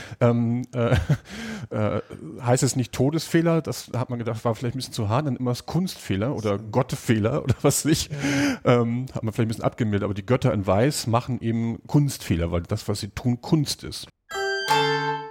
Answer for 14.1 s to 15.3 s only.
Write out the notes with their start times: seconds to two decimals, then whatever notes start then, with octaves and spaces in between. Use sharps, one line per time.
14.31 G4 E5 G6
14.68 D3 C#4 D4 A4 A5 C6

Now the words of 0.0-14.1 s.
ähm, äh, äh, heißt es nicht Todesfehler. Das hat man gedacht, war vielleicht ein bisschen zu hart. Dann immer das Kunstfehler oder Gottefehler oder was nicht. Ähm, hat man vielleicht ein bisschen abgemildert. Aber die Götter in Weiß machen eben Kunstfehler, weil das, was sie tun, Kunst ist.